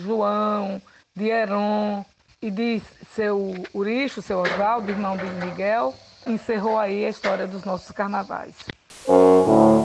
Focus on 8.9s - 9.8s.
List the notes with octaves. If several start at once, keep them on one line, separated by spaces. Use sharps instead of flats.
F#2 C#4 A#4 C5
D2 A2